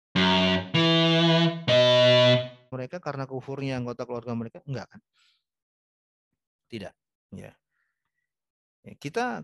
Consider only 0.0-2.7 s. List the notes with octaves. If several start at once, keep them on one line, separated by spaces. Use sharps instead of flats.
F#2
E3
B2 D#5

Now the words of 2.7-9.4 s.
mereka karena kufurnya anggota keluarga mereka? Enggak kan? Tidak. Ya. ya. Kita